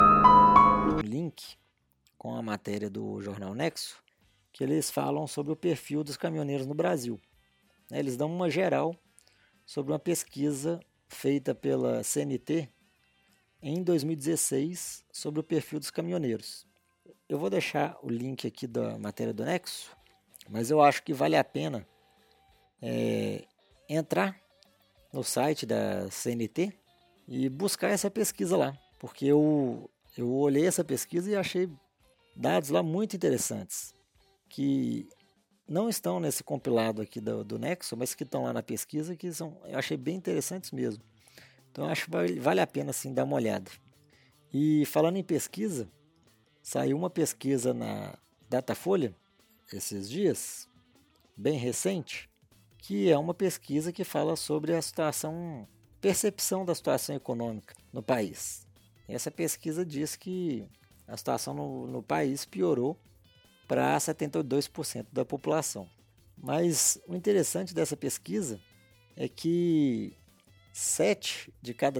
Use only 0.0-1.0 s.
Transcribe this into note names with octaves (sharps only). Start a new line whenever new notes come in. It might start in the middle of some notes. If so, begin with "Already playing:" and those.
Already playing: D#2 D#3 G#3 D#6 E6
B5
C#6
D#3